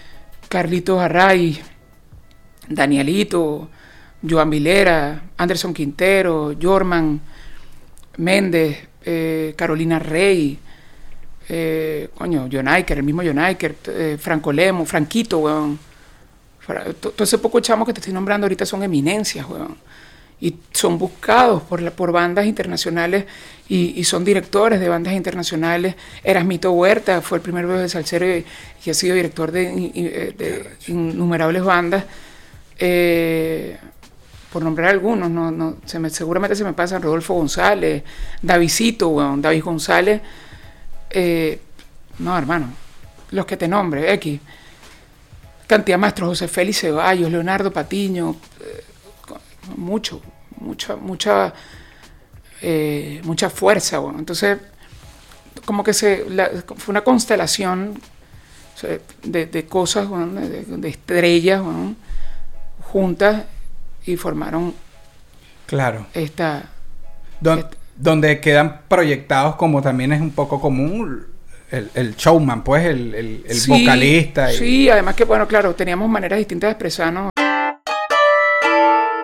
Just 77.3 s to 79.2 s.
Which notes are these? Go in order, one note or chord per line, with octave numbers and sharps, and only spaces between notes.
D4 E4 G4 C5
D#5 G#5 D#6
D5 E5 B5
E4 A4 A#4 D5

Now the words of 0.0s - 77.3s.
Carlitos Array, Danielito, Joan Vilera, Anderson Quintero, Jorman, Méndez, eh, Carolina Rey, eh, coño, John Iker, el mismo John Iker, eh, Franco Lemo, Franquito, weón. Todo ese poco chamos que te estoy nombrando ahorita son eminencias, weón. Y son buscados por, la- por bandas internacionales y, y son directores de bandas internacionales. Erasmito Huerta fue el primer bebé de salsero y, y ha sido director de, eh, de innumerables bandas. Eh, por nombrar algunos, no, no, me, seguramente se me pasan Rodolfo González, Davidito, weón, David González. Eh, no, hermano, los que te nombre, X. Cantidad José Félix Ceballos, Leonardo Patiño, eh, mucho, mucha, mucha, mucha fuerza, bueno. Entonces, como que se, fue una constelación de, de cosas, de, de estrellas, bueno, juntas y formaron Claro. esta, Don- donde quedan proyectados como también es un poco común el, el showman, pues el, el- el Sí, vocalista. y- Sí, además que, bueno, claro, teníamos maneras distintas de expresarnos.